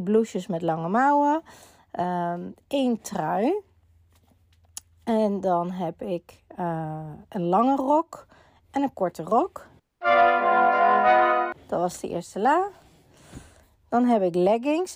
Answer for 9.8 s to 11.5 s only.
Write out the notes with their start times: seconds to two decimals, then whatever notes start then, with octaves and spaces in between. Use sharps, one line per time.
10.03 B3 F4 D5 F5
10.37 G#3 B3 F4
10.70 G#3 B3 F4 D5 F5
11.03 B3 F4 D#5 F#5